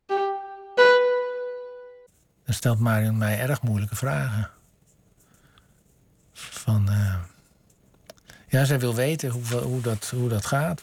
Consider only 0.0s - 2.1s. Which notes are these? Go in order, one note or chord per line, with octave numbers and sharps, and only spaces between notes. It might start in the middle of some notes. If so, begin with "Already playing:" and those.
G4
B4